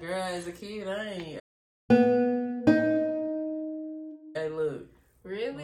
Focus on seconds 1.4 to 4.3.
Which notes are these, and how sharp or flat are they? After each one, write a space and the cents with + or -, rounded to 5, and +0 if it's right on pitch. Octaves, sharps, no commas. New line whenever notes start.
B3 -15
D#4 +5